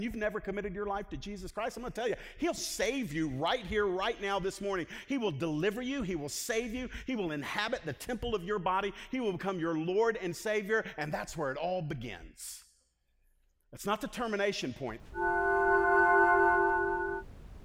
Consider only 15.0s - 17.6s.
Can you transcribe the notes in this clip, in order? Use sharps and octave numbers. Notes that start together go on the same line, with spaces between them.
F4 G4 A5 F#6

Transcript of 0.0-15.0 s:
you've never committed your life to Jesus Christ, I'm going to tell you, He'll save you right here, right now, this morning. He will deliver you, He will save you, He will inhabit the temple of your body, He will become your Lord and Savior, and that's where it all begins. That's not the termination point,